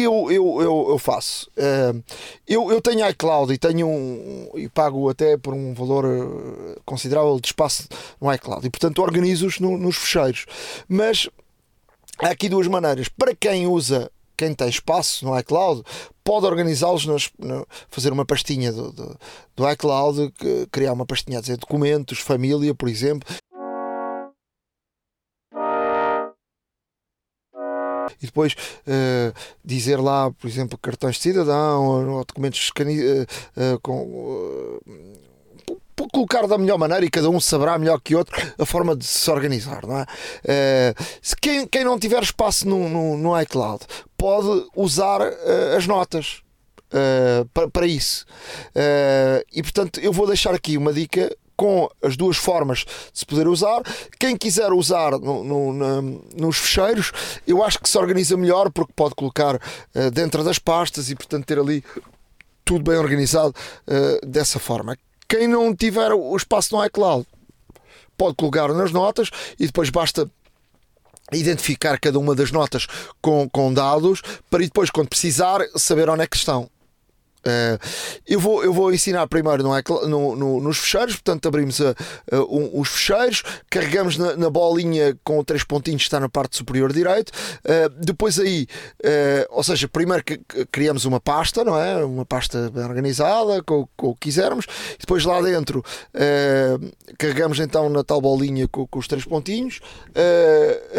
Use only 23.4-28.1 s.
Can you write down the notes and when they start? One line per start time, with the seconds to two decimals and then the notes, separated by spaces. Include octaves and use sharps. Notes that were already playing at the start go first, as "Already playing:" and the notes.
23.53 A#3 C#4 F#4
25.55 A#3 D4 G4 A#4 D#5
27.55 C#4 F#4 B4 D#5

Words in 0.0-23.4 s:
eu, eu, eu, eu faço? Uh, eu, eu tenho iCloud e tenho um, e pago até por um valor considerável de espaço no iCloud e portanto organizo-os no, nos fecheiros. Mas há aqui duas maneiras. Para quem usa quem tem espaço no iCloud pode organizá-los, fazer uma pastinha do, do, do, iCloud, criar uma pastinha a dizer documentos, família, por exemplo,